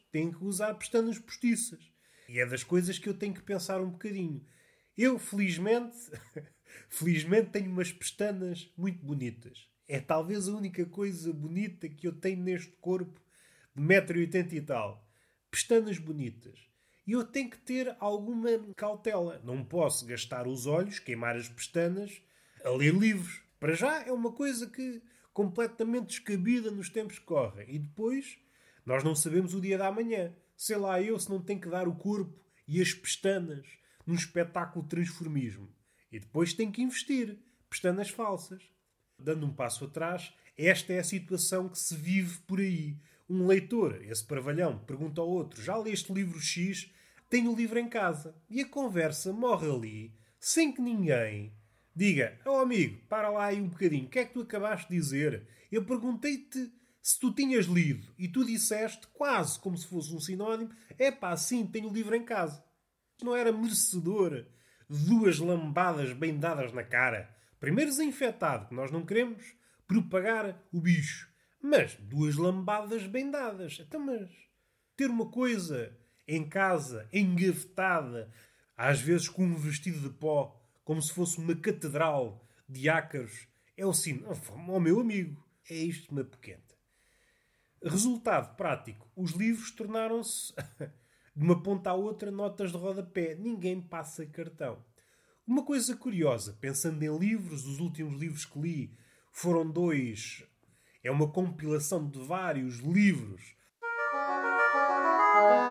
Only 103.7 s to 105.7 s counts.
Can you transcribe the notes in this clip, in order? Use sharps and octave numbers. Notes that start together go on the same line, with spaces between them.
A#4
D5
C#4
F#4
A#4
D5
C#4
F#4
E4
G#4
G#3
B3